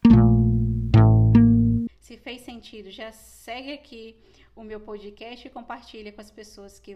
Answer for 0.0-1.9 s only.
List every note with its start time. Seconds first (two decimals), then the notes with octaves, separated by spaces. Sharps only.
0.05 A#3
0.10 A#1 A#2 A3
0.94 A1 A2
1.35 A#3